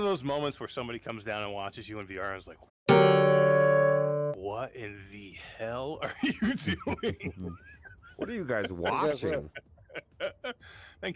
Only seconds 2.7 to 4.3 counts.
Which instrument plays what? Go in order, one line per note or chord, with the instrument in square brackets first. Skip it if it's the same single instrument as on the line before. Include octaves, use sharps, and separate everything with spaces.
[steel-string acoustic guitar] D3 [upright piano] F#3 G4 A#4 [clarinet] C#5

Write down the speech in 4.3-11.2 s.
"What in the hell are you doing?" What are you guys watching? Thank